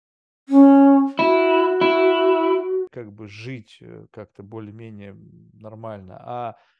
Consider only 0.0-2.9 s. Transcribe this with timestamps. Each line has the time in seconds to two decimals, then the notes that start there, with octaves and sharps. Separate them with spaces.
0.49 C#4
1.19 E4 F#4
1.81 E4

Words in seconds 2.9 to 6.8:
как бы жить э, как-то более-менее нормально, а